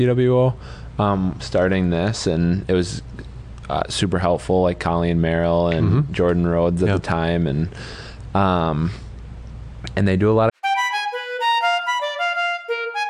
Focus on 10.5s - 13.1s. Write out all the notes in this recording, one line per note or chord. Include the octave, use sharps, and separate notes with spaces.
G5
B5
G#5
B4
A#5
F5
B5
D5
F5
F5
A#4
G#5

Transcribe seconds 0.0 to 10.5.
UWO, um, starting this, and it was uh, super helpful. Like Colleen Merrill and Mhm. Jordan Rhodes at Yeah. the time, and um, and they do a lot